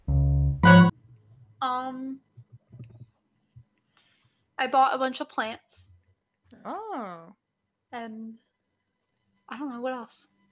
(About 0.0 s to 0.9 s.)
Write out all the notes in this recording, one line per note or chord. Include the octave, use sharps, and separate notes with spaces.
C#2
G#2 F3 C#5 F#5 B5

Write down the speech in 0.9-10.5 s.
Um I bought a bunch of plants. Oh. and I don't know what else.